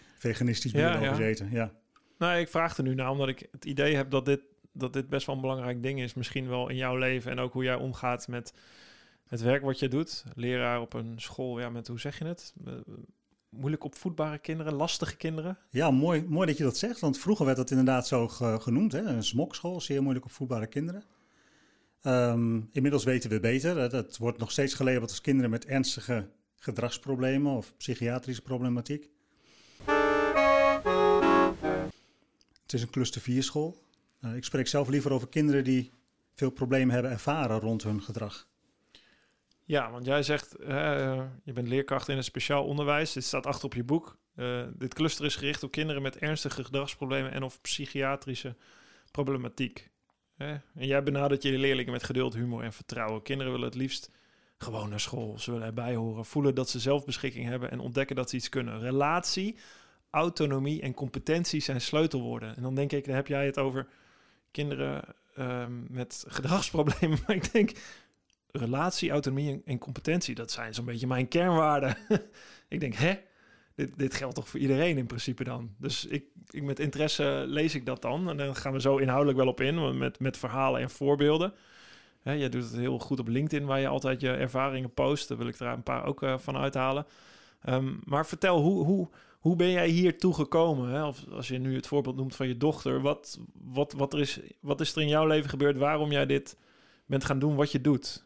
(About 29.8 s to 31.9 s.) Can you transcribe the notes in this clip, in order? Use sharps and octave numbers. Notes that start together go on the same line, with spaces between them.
D4 D#4 G#4 A4
C#4 D#5
F#3 G#4
F#3 G#3 C#4 E4
F#2 D#3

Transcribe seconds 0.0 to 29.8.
Veganistisch biologisch ja. eten, ja. Nou, ik vraag er nu naar omdat ik het idee heb dat dit, dat dit best wel een belangrijk ding is. Misschien wel in jouw leven en ook hoe jij omgaat met het werk wat je doet. Leraar op een school, ja, met hoe zeg je het? Eh, Moeilijk opvoedbare kinderen, lastige kinderen. Ja, mooi, mooi dat je dat zegt. Want vroeger werd dat inderdaad zo ge- genoemd. Hè? Een smokschool, zeer moeilijk opvoedbare kinderen. Ehm, inmiddels weten we beter. Het wordt nog steeds gelabeld als kinderen met ernstige gedragsproblemen of psychiatrische problematiek.